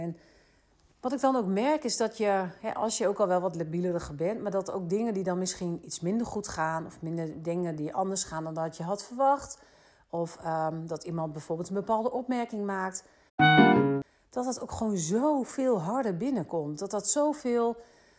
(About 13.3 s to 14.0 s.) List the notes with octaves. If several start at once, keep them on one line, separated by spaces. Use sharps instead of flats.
D#3 F#5
G3 A#3 D4 F4
C#3